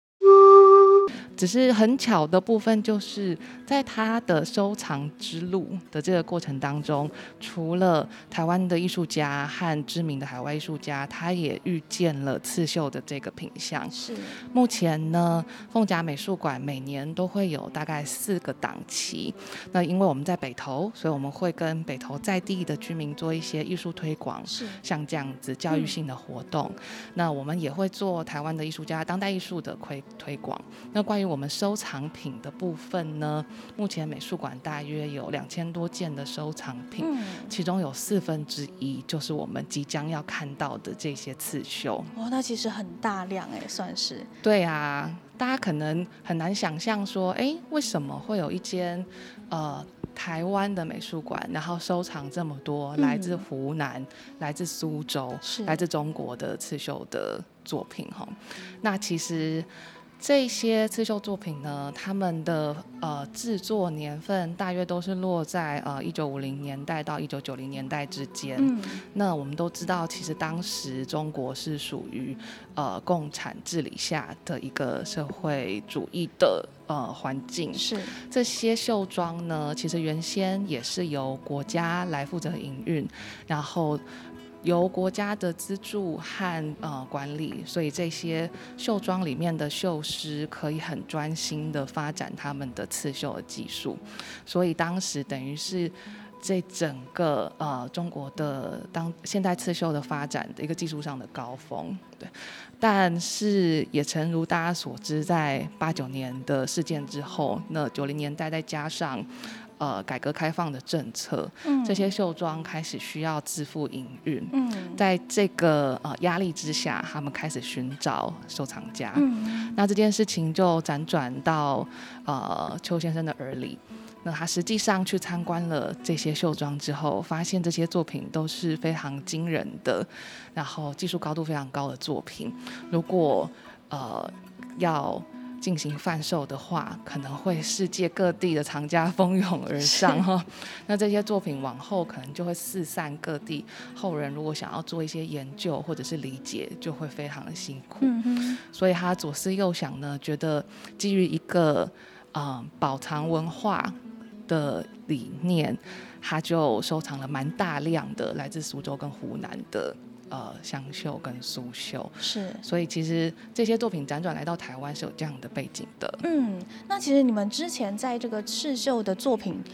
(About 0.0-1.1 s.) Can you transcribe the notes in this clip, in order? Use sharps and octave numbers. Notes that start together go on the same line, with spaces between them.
G4